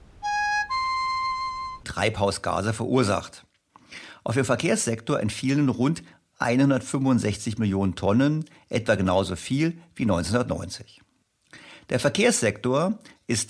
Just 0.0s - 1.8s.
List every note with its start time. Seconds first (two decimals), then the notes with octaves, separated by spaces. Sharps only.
0.23 G#5
0.69 C6